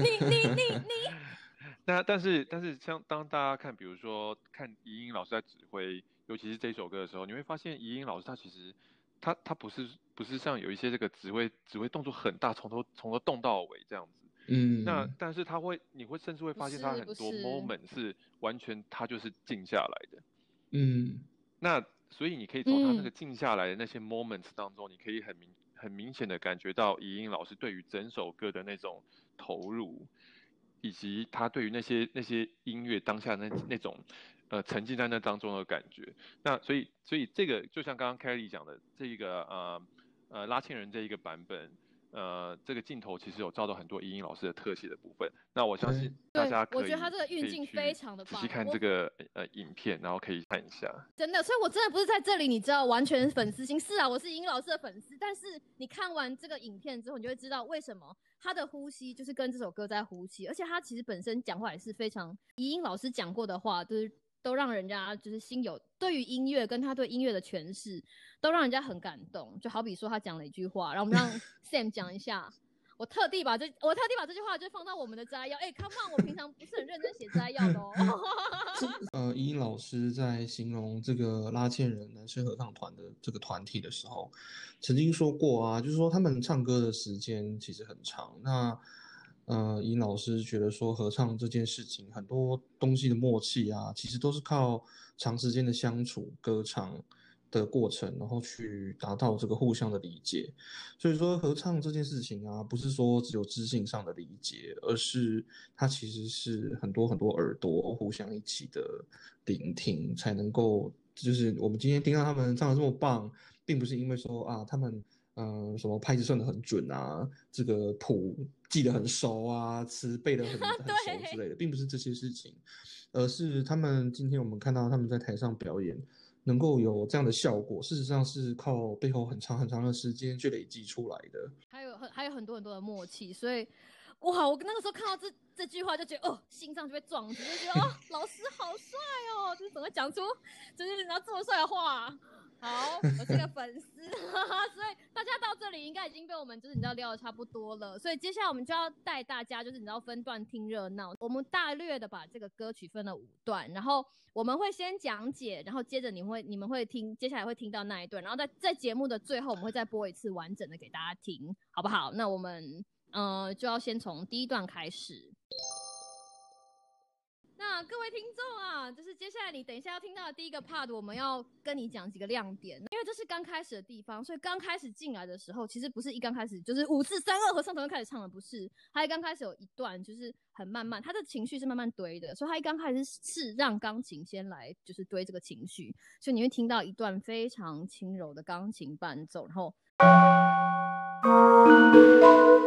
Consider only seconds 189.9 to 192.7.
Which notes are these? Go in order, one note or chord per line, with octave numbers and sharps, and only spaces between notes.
F3 C#5 G5 C#6 F#6
A#3 C5 C#6 D#6
B3 D#4 F#6
D#4 A4 B4
E5 B5 C6